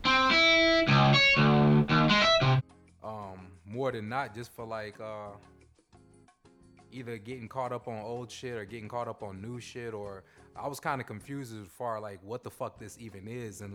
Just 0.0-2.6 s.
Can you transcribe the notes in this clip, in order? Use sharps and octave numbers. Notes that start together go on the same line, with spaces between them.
C4
E4
C#2
C#5
D2
D#2
G#3
E5
C3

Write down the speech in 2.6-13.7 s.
um, more than not, just for like uh, either getting caught up on old shit or getting caught up on new shit. Or I was kind of confused as far like what the fuck this even is, and